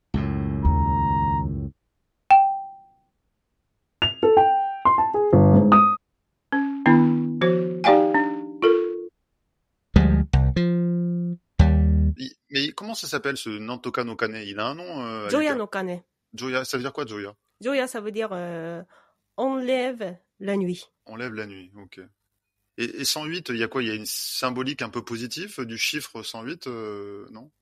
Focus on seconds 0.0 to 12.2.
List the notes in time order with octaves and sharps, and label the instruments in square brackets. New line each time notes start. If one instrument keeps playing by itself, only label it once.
[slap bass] C#2 F#2 A2
[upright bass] D#2 [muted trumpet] A#5
[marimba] G5
[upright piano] F7
A4
G5
C6
A5
G#4
G1
G#2
D#6
[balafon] C#4
D#3 B3 D4 E4
F3 F#4 C5
D#4 G4 D5 F5 G5 G#5
D4
F4 A4 A#4
[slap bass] D2 F3 G3 G#3
C2
F3
D#2 G3